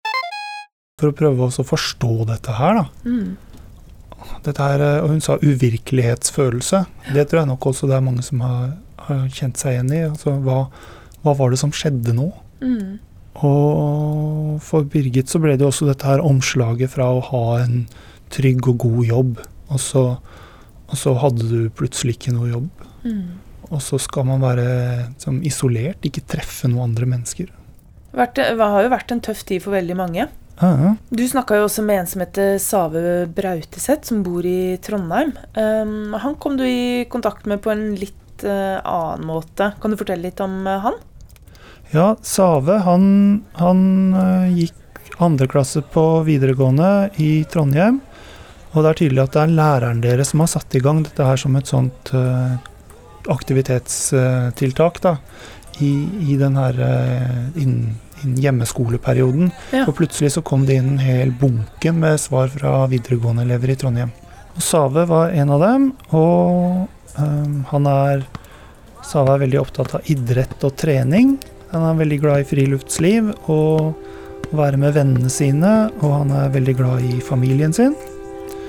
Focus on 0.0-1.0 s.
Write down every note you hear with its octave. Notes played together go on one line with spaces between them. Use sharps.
A5
C6
F5
G#5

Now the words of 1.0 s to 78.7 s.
for å prøve å forstå dette her. da. Mm. Her, eh, og hun sa uvirkelighetsfølelse. Det tror jeg nok også det er mange som har, har kjent seg igjen i. Altså, hva, hva var det som skjedde nå? Mm. Og for Birgit så ble det jo også dette her omslaget fra å ha en trygg og god jobb, og så, og så hadde du plutselig ikke noe jobb. Mm. Og så skal man være som isolert, ikke treffe noen andre mennesker. Det har jo vært en tøff tid for veldig mange. Ja, Du snakka jo også med en som heter Save Brauteseth, som bor i Trondheim. Um, han kom du i kontakt med på en litt uh, annen måte. Kan du fortelle litt om uh, han? ja Save han, han uh, gikk andre klasse på videregående i Trondheim. Og det er tydelig at det er læreren deres som har satt i gang dette her som et sånt aktivitetstiltak da, i, i den her innen, innen hjemmeskoleperioden. Ja. Og plutselig så kom det inn en hel bunke med svar fra videregående elever i Trondheim. Og Save var en av dem, og um, han er Save er veldig opptatt av idrett og trening. Han er veldig glad i friluftsliv og å være med vennene sine, og han er veldig glad i familien sin.